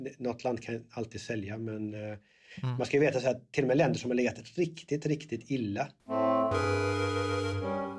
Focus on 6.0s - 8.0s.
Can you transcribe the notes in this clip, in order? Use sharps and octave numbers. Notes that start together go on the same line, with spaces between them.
A2 A3 C4
G2 G#4 A#4 B4
G3 C#4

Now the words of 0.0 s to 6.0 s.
något land kan alltid sälja men mm. man ska veta så att till och med länder som har legat riktigt, riktigt illa,